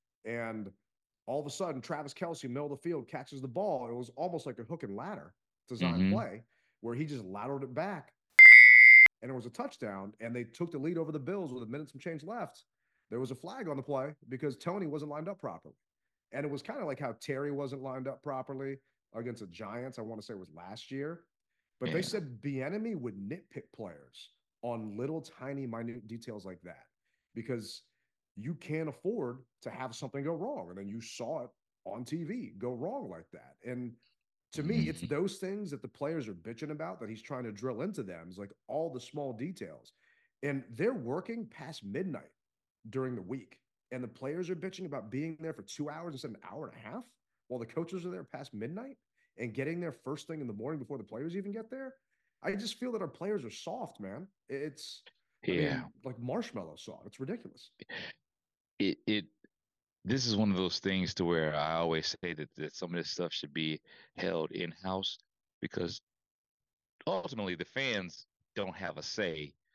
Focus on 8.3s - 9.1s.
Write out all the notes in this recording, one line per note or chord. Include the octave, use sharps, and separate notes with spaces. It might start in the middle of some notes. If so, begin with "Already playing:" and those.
C7
B6
C#7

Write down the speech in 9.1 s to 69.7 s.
and it was a touchdown. And they took the lead over the Bills with a minute and some change left. There was a flag on the play because Toney wasn't lined up properly, and it was kind of like how Terry wasn't lined up properly against the Giants. I want to say it was last year but yeah. they said Bieniemy would nitpick players on little tiny minute details like that because you can't afford to have something go wrong. And then you saw it on TV go wrong like that. And to me, it's mm-hmm. those things that the players are bitching about that he's trying to drill into them. Is like all the small details. And they're working past midnight during the week. And the players are bitching about being there for two hours instead of an hour and a half while the coaches are there past midnight and getting there first thing in the morning before the players even get there. I just feel that our players are soft, man. It's yeah, I mean, like marshmallow soft. It's ridiculous. It it this is one of those things to where I always say that, that some of this stuff should be held in house because ultimately the fans don't have a say.